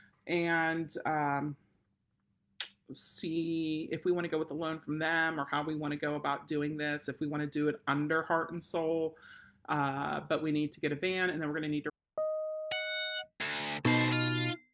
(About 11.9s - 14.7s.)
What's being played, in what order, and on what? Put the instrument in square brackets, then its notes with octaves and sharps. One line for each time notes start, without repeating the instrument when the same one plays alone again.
[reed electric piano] D#5
[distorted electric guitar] F#5
D2
[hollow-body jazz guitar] B2 [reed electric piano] D#4 [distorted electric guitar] A4 C5
[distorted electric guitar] F4